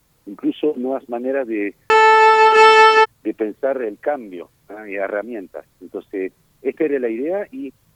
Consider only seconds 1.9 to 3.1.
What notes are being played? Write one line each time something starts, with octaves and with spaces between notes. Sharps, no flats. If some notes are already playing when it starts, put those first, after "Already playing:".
Already playing: A4
A4